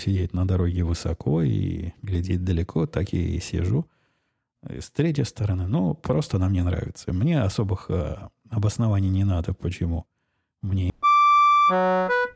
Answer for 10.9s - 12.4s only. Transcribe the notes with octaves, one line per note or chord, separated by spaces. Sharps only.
D6
F#3
B4